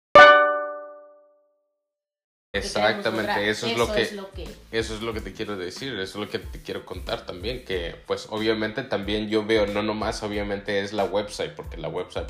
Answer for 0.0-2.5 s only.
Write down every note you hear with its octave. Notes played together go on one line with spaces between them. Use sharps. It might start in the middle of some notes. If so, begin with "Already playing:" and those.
D5 F#5